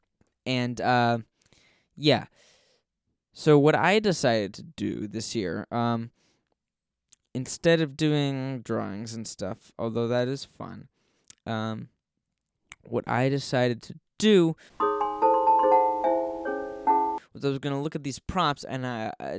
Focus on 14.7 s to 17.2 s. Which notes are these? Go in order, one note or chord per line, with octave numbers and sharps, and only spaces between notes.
D#4 G#4 C#5 C6 D#6
G#5 C6
E4 A4 C5 A5
C6
A5
D#4 G#4 C5 C6
F#5 A5
E4 C5 E5 G#5
C#4 G#4 C#5
C#4 E4 G#4 F#5 A5